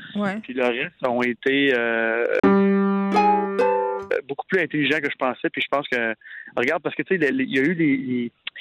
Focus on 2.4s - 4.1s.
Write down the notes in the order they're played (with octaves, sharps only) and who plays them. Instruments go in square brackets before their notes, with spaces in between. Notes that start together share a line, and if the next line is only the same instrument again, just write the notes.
[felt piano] G3
[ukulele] E4 G#4 G#5
B4 C5 A5